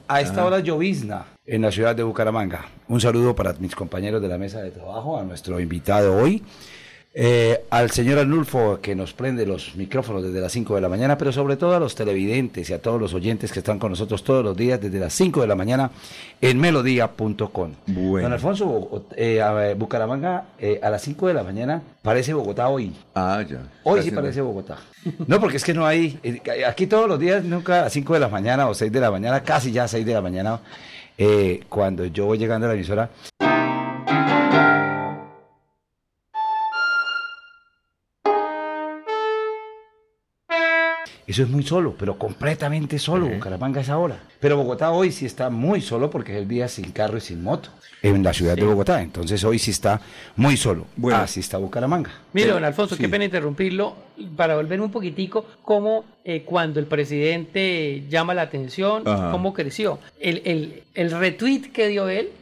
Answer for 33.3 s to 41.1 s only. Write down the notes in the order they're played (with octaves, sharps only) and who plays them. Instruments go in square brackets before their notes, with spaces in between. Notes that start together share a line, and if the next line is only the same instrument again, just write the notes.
[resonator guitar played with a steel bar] C3 A#3 D#4 E4 G4
D3 C#4 E4 G#4 G5
F#3 G#3 A#3 C4 D4
G#2 D3 D4 G4 A#4 E5
[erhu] A5
F6
[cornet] D#4 [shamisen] G#4
[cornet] A4
[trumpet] E4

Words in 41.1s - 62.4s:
eso es muy solo, pero completamente solo. Bucaramanga es ahora. Pero Bogotá hoy sí está muy solo porque es el día sin carro y sin moto. en la ciudad de Bogotá. Entonces hoy sí está muy solo. Bueno. Así está Bucaramanga. Mire, don Alfonso, sí. qué pena interrumpirlo, para volver un poquitico, cómo eh, cuando el presidente llama la atención, Ajá. cómo creció. El, el, el retweet que dio él.